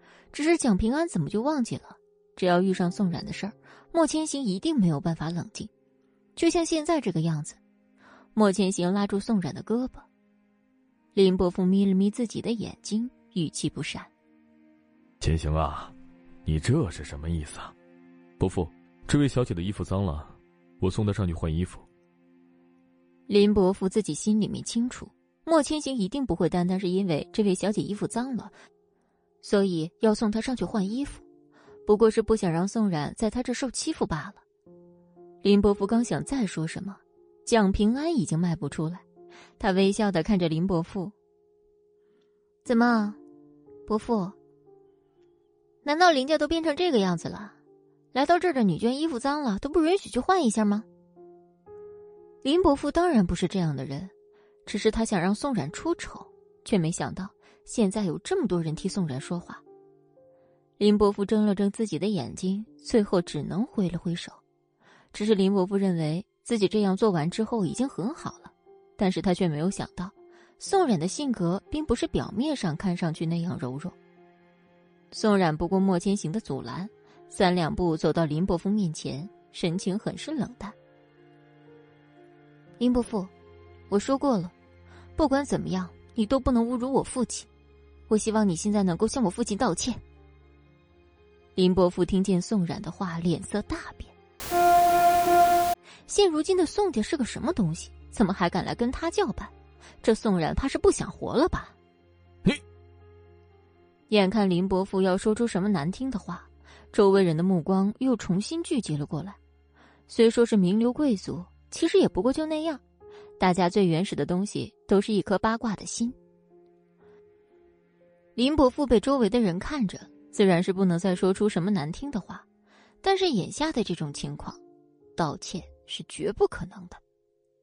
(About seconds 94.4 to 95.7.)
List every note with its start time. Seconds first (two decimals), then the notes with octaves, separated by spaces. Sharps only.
94.51 F4
94.88 F4
95.25 F4